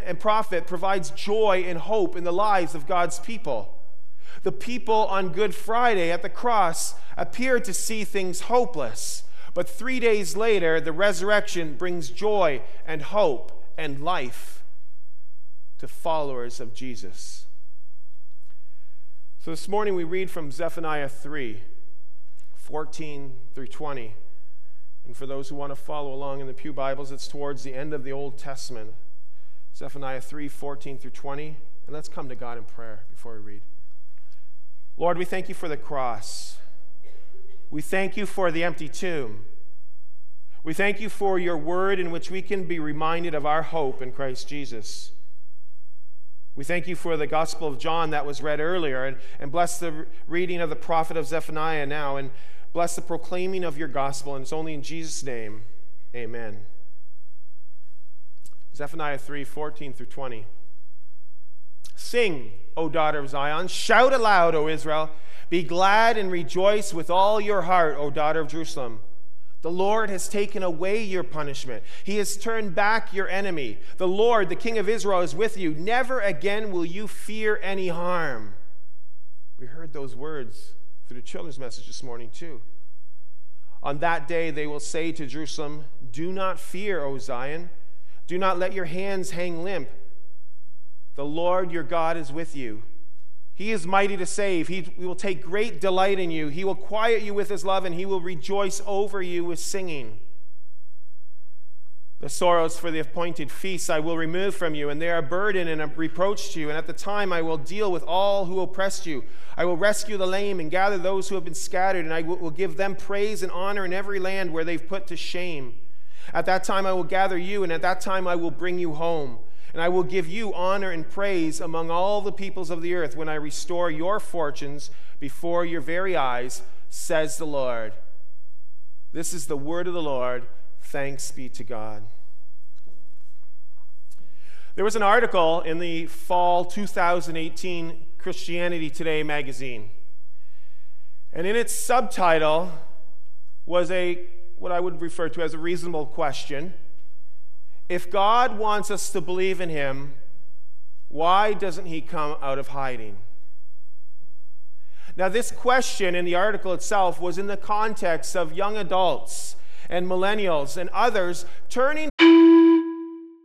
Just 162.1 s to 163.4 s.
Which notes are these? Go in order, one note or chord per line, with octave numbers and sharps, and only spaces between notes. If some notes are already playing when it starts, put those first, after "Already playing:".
E4